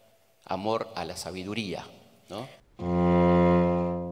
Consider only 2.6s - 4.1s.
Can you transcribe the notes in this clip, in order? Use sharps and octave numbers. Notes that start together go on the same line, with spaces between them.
F2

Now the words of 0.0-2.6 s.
amor a la sabiduría. ¿no?